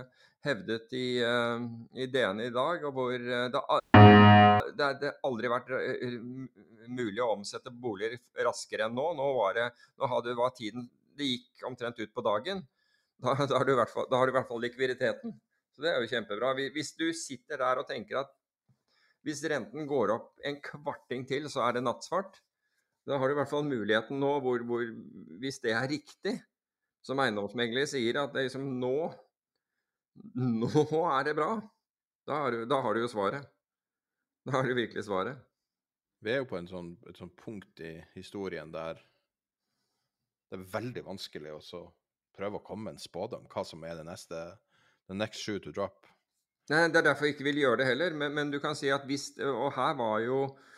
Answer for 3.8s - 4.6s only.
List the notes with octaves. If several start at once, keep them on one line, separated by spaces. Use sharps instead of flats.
G#2